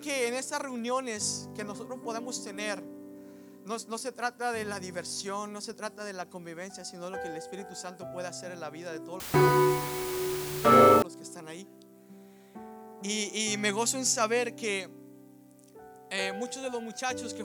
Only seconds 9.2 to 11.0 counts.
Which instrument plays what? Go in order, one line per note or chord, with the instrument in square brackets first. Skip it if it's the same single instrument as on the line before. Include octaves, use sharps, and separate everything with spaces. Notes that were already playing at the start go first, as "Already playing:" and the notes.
[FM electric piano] D3 F#4 [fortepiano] B3
[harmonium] G#2 C3 A4 [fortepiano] A#3 D4